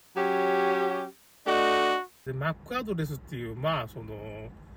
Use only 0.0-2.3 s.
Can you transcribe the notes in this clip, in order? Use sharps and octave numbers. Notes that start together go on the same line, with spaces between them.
F#3 C#4 G4
A3 D4 F#4 D#5